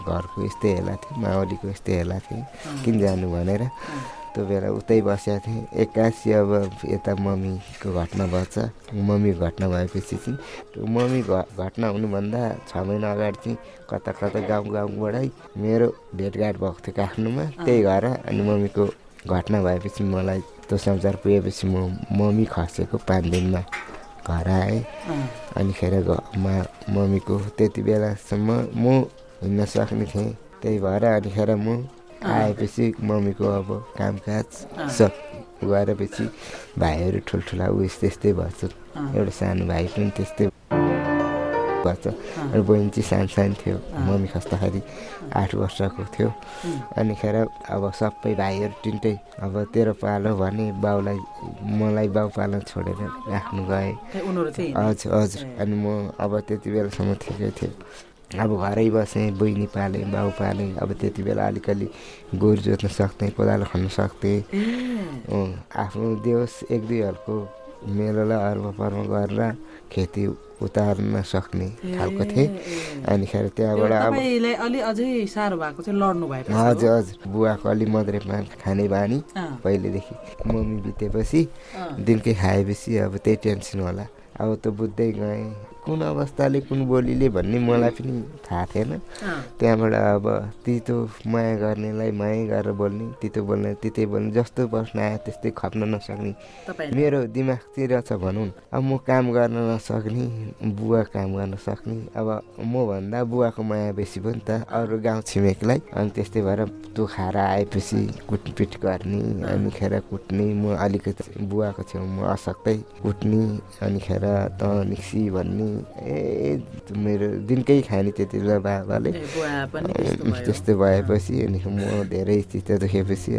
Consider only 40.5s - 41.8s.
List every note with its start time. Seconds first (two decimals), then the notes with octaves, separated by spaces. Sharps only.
40.71 F2 D3 F3 D4
40.87 C4
41.04 D4
41.19 D5
41.36 C5
41.53 A#4
41.68 G4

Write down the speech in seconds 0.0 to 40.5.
घरको यस्तै हेला थियो माओलीको यस्तै हेला थियो। किन जानु भनेर। त्यो बेला उतै बसेको थिएँ। एक्कासी अब यता मम्मीको घटना भएछ। मम्मी घटना भएपछि चाहिँ त्यो मम्मी घ घटना हुनुभन्दा छ महिना अगाडि चाहिँ कता कता गाउँ गाउँबाटै मेरो भेटघाट भएको थियो काठमाडौँमा। त्यही घर अनि मम्मीको घटना भएपछि मलाई त्यो समाचार पुगेपछि म मम्मी खसेको पाँच दिनमा घर आएँ। अनिखेर घ- मा मम्मीको त्यति बेलासम्म म हिँड्न सक्ने थिएँ। त्यही भएर अनिखेर म आएपछि मम्मीको अब कामकाज सब गरेपछि भाइहरू ठुल्ठुला उयस त्यस्तै भएछ। एउटा सानो भाइ पनि त्यस्तै